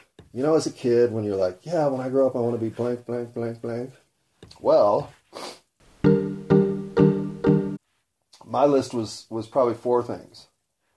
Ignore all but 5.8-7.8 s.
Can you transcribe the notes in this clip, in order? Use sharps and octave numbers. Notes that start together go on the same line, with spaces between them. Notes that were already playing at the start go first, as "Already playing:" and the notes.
D#3 G3 D4 G4 A#4
D#3 G3 D4 G4 A#4
D#3 G3 D4 G4 A#4
D#3 G3 D4 G4 A#4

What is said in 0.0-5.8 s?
you know, as a kid, when you're like, yeah, when I grow up, I want to be blank, blank, blank, blank. Well,